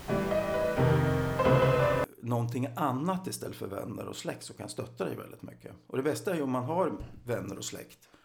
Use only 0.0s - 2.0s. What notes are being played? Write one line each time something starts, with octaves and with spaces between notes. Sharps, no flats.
A2 E3 G3
D#5
B4
F2 C3 D#3 A#4
C5
C#2 C3 E3 A3 B4
C5
B4
D5